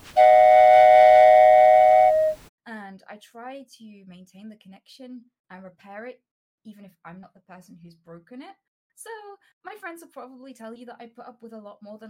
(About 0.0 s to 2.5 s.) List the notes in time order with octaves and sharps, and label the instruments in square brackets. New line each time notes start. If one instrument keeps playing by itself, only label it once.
[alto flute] D#5 [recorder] F#5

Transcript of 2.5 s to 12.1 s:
And I try to maintain the connection and repair it even if I'm not the person who's broken it. So my friends will probably tell you that I put up with a lot more than